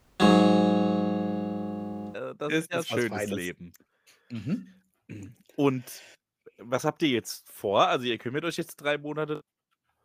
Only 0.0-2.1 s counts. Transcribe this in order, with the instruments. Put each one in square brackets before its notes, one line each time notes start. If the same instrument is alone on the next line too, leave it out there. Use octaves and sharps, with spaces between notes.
[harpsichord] G#2 F#3